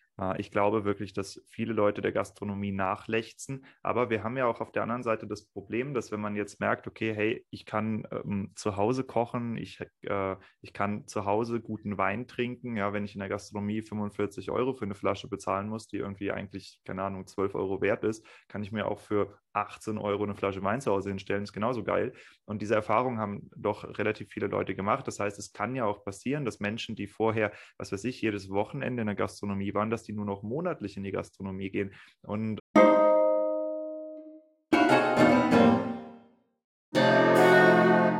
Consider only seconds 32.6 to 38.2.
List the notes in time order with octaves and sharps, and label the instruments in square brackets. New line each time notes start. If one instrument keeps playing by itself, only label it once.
[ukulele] D#4 C5
[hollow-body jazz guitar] D#4 E4 F#4 F5
C4 F#4 G#4 A4 D#5 F5
E2 B2 G3 A3 D#4 F5
B3 C4
F2 A2 G3 A#3 C4
[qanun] C3 C#4 D5 [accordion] F3 A3 D#4
[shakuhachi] F#4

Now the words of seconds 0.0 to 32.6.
äh, ich glaube wirklich, dass viele Leute der Gastronomie nachlechzen. Aber wir haben ja auch auf der anderen Seite das Problem, dass wenn man jetzt merkt, okay, hey, ich kann ähm, zu Hause kochen, ich, äh, ich kann zu Hause guten Wein trinken. Ja, wenn ich in der Gastronomie 45 Euro für eine Flasche bezahlen muss, die irgendwie eigentlich, keine Ahnung, 12 Euro wert ist, kann ich mir auch für 18 Euro eine Flasche Wein zu Hause hinstellen, ist genauso geil. Und diese Erfahrung haben doch relativ viele Leute gemacht. Das heißt, es kann ja auch passieren, dass Menschen, die vorher, was weiß ich, jedes Wochenende in der Gastronomie waren, dass die nur noch monatlich in die Gastronomie gehen und